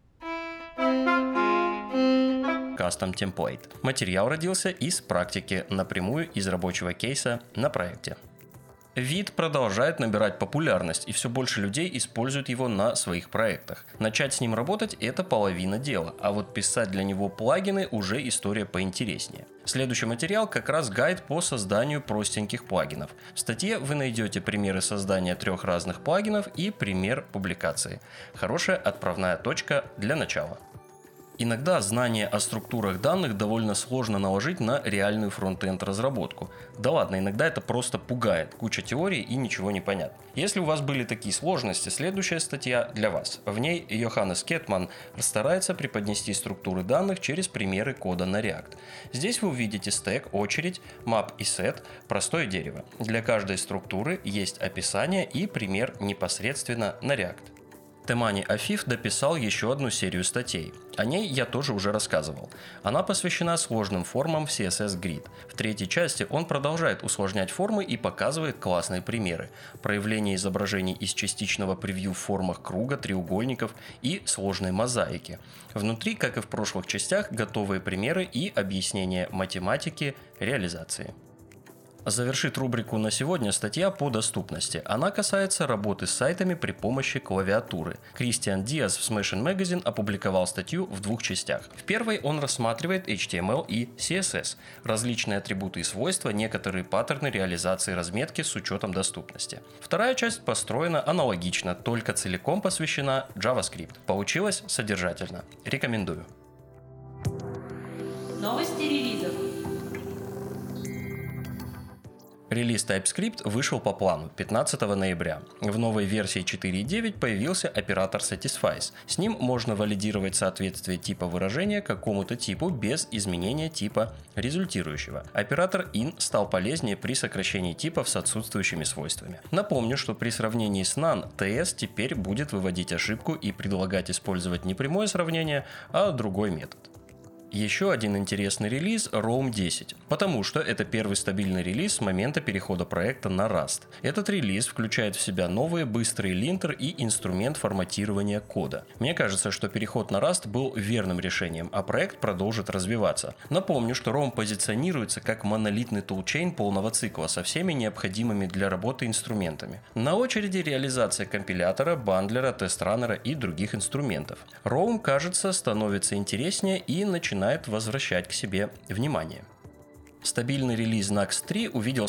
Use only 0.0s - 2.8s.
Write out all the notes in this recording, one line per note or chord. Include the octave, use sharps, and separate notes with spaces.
E4
C4 E4
F4
G#3 F4
C4
C#4
E4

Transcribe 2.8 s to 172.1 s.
Custom Template. Материал родился из практики напрямую из рабочего кейса на проекте. Вид продолжает набирать популярность, и все больше людей используют его на своих проектах. Начать с ним работать– это половина дела, а вот писать для него плагины– уже история поинтереснее. Следующий материал как раз гайд по созданию простеньких плагинов. В статье вы найдете примеры создания трех разных плагинов и пример публикации. Хорошая отправная точка для начала. Иногда знание о структурах данных довольно сложно наложить на реальную фронтенд разработку. Да ладно, иногда это просто пугает, куча теорий и ничего не понятно. Если у вас были такие сложности, следующая статья для вас. В ней Йоханнес Кетман старается преподнести структуры данных через примеры кода на React. Здесь вы увидите стек, очередь, map и set, простое дерево. Для каждой структуры есть описание и пример непосредственно на React. Темани Афиф дописал еще одну серию статей. О ней я тоже уже рассказывал. Она посвящена сложным формам в CSS Grid. В третьей части он продолжает усложнять формы и показывает классные примеры. Проявление изображений из частичного превью в формах круга, треугольников и сложной мозаики. Внутри, как и в прошлых частях, готовые примеры и объяснение математики реализации. Завершит рубрику на сегодня статья по доступности. Она касается работы с сайтами при помощи клавиатуры. Кристиан Диас в Smashing Magazine опубликовал статью в двух частях. В первой он рассматривает HTML и CSS, различные атрибуты и свойства, некоторые паттерны реализации разметки с учетом доступности. Вторая часть построена аналогично, только целиком посвящена JavaScript. Получилось содержательно. Рекомендую. Новости Релиз TypeScript вышел по плану 15 ноября. В новой версии 4.9 появился оператор Satisfies. С ним можно валидировать соответствие типа выражения какому-то типу без изменения типа результирующего. Оператор in стал полезнее при сокращении типов с отсутствующими свойствами. Напомню, что при сравнении с none TS теперь будет выводить ошибку и предлагать использовать не прямое сравнение, а другой метод. Еще один интересный релиз– Roam 10, потому что это первый стабильный релиз с момента перехода проекта на Rust. Этот релиз включает в себя новые быстрые линтер и инструмент форматирования кода. Мне кажется, что переход на Rust был верным решением, а проект продолжит развиваться. Напомню, что Roam позиционируется как монолитный тулчейн полного цикла со всеми необходимыми для работы инструментами. На очереди реализация компилятора, бандлера, тест-раннера и других инструментов. Roam, кажется, становится интереснее и начинает начинает возвращать к себе внимание. Стабильный релиз Nax 3 увидел